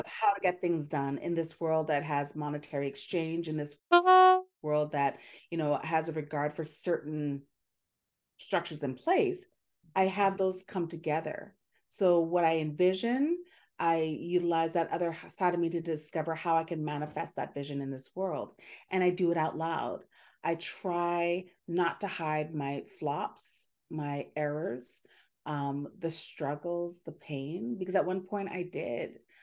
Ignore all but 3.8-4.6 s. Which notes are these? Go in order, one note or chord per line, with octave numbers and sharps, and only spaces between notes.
F4
F#4